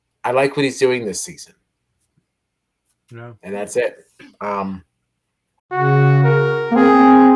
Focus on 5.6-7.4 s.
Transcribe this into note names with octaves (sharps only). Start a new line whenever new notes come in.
C#3 F#4
A#4
A#3
C4 G#4